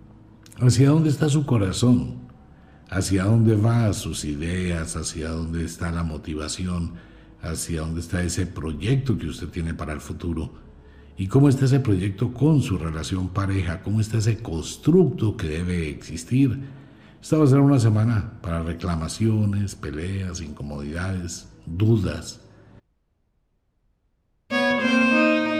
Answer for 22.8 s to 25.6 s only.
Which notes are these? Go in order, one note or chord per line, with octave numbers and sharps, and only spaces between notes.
B3 C#5
A#3 C4 C5
D#4